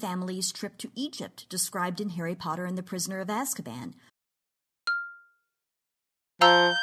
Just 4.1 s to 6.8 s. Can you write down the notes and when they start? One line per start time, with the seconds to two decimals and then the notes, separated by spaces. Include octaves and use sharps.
4.87 F6
6.41 F3 F5 A#5 E6 G6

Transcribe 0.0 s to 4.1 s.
family's trip to Egypt, described in Harry Potter and the Prisoner of Azkaban,